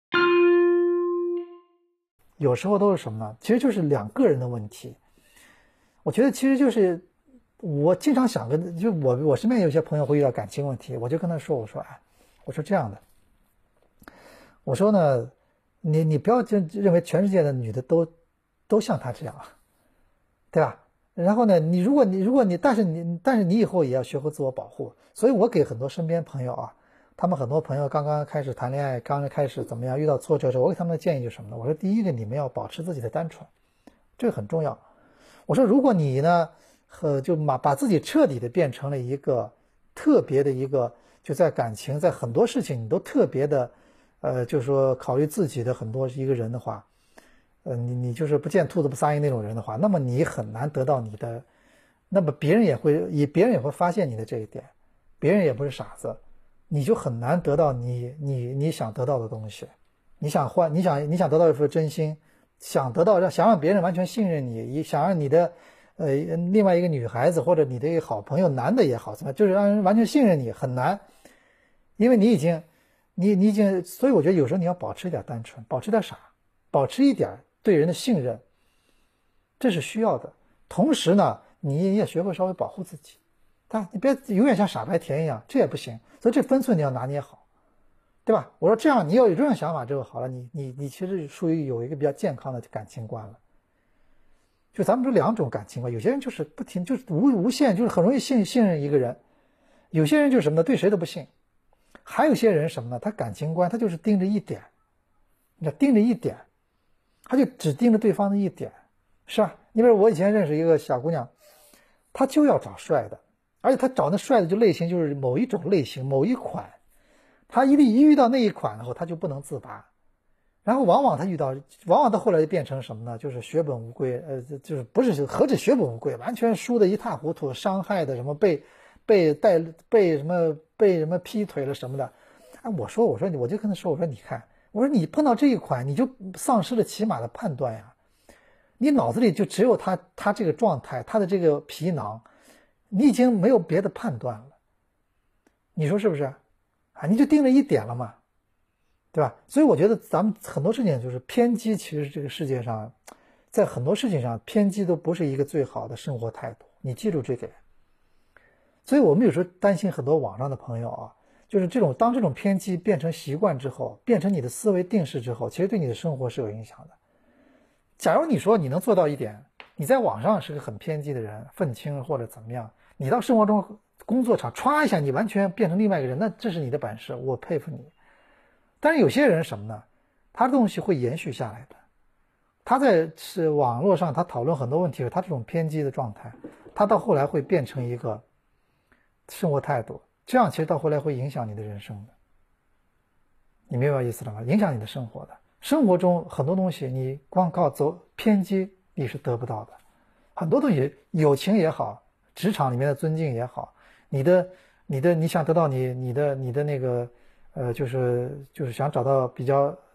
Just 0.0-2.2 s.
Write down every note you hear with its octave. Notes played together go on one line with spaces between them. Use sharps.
F4 F6